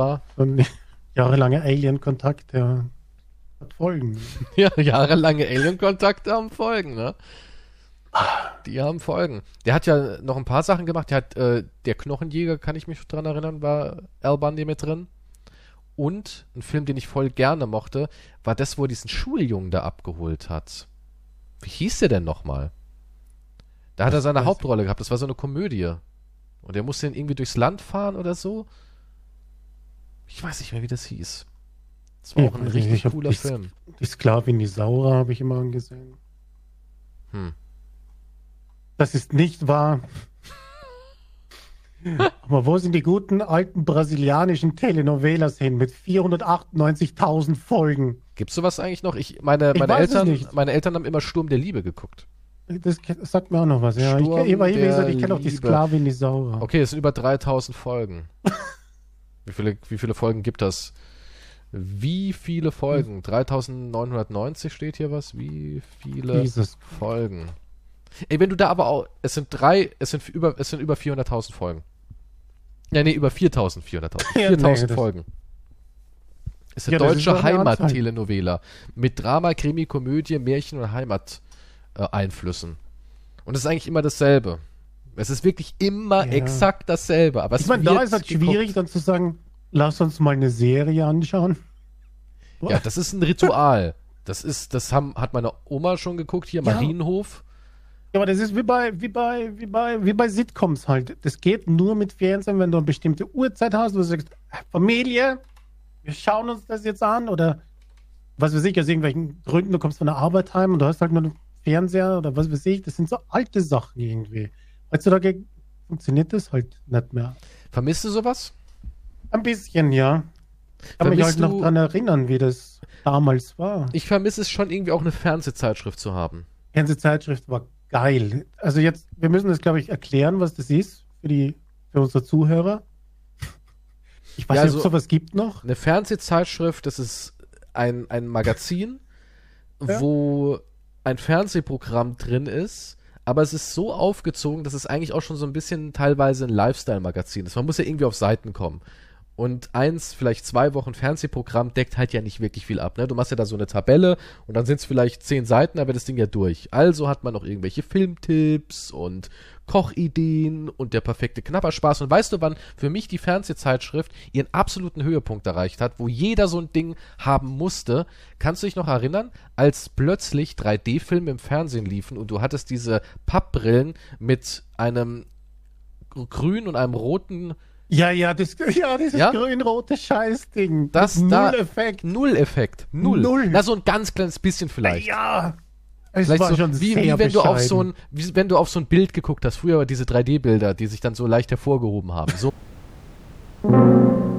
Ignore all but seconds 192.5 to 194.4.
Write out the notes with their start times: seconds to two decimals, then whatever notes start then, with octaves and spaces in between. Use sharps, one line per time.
193.64 G#3
193.69 B2
193.73 C4
193.78 A#3
193.82 F#3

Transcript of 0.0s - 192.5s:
war? Und jahrelanger Alien-Kontakt, der hat Folgen. Ja, jahrelange Alien-Kontakte haben Folgen, ne? Die haben Folgen. Der hat ja noch ein paar Sachen gemacht. Der hat, äh, der Knochenjäger, kann ich mich dran erinnern, war Al Bundy mit drin. Und ein Film, den ich voll gerne mochte, war das, wo er diesen Schuljungen da abgeholt hat. Wie hieß der denn nochmal? Da hat er seine ich. Hauptrolle gehabt. Das war so eine Komödie. Und er musste dann irgendwie durchs Land fahren oder so. Ich weiß nicht mehr, wie das hieß. Das war Ich auch ein richtig ich cooler die- Film. Die Sklavin Isaura habe ich immer angesehen. Hm. Das ist nicht wahr. Aber wo sind die guten alten brasilianischen Telenovelas hin mit 498.000 Folgen? Gibt's sowas eigentlich noch? Ich, meine, Ich meine es Eltern, meine Eltern haben immer Sturm der Liebe geguckt. Das, sagt mir auch noch was. Ja, ich, Sturm ich, ich, wie gesagt, der ich kenne auch die. Sklavin Isaura. Okay, es sind über 3000 Folgen. wie viele, wie viele Folgen gibt das? Wie viele Folgen? 3990 steht hier was? Wie viele Jesus. Folgen? Ey, wenn du da aber auch, es sind drei, es sind über, es sind über 400.000 Folgen. Ja, nee, über 4.400.000. Ja, 4.000 nee, Folgen. Ist Ja, eine ist deutsche. Heimat-Telenovela. Mit Drama, Krimi, Komödie, Märchen und Heimat-Einflüssen. und es ist eigentlich immer dasselbe. Es ist wirklich immer Ja. exakt dasselbe. Aber Ich meine, da ist halt geguckt. schwierig, dann zu sagen, lass uns mal eine Serie anschauen. Ja, das ist ein Ritual. Das ist, das haben, hat meine Oma schon geguckt, hier, Ja. Marienhof. Ja, aber das ist wie bei, wie bei, wie bei, wie bei Sitcoms halt. Das geht nur mit Fernsehen, wenn du eine bestimmte Uhrzeit hast, wo du sagst, Familie, wir schauen uns das jetzt an oder was weiß ich, aus irgendwelchen Gründen, du kommst von der Arbeit heim und du hast halt nur Fernseher oder was weiß ich, das sind so alte Sachen irgendwie. Heutzutage funktioniert das halt nicht mehr. Vermisst du sowas? Ein bisschen, ja. Kann mich Vermisst halt noch dran erinnern, wie das damals war. Ich vermisse es schon irgendwie auch eine Fernsehzeitschrift zu haben. Fernsehzeitschrift war geil. Also jetzt, wir müssen das, glaube ich, erklären, was das ist für die, für unsere Zuhörer. Ich weiß Ja, nicht, ob also- es sowas gibt noch. Eine Fernsehzeitschrift, das ist ein, ein Magazin, Ja. wo ein Fernsehprogramm drin ist, aber es ist so aufgezogen, dass es eigentlich auch schon so ein bisschen teilweise ein Lifestyle-Magazin ist. Man muss ja irgendwie auf Seiten kommen. Und eins, vielleicht zwei Wochen Fernsehprogramm deckt halt ja nicht wirklich viel ab. Ne? Du machst ja da so eine Tabelle und dann sind es vielleicht zehn Seiten, aber das Ding ja durch. Also hat man noch irgendwelche Filmtipps und Kochideen und der perfekte Knapperspaß. Und weißt du, wann für mich die Fernsehzeitschrift ihren absoluten Höhepunkt erreicht hat, wo jeder so ein Ding haben musste? Kannst du dich noch erinnern, als plötzlich 3D-Filme im Fernsehen liefen und du hattest diese Pappbrillen mit einem grün und einem roten Ja, ja, das, ja, dieses Ja? grün-rote Scheißding. Das da- Null Effekt. Null-Effekt. Null. Null. Na, so ein ganz kleines bisschen vielleicht. Ja. Es Vielleicht war so, schon wie, sehr wie wenn du auf so ein, wie wenn du auf so ein Bild geguckt hast. Früher war diese 3D-Bilder, die sich dann so leicht hervorgehoben haben. So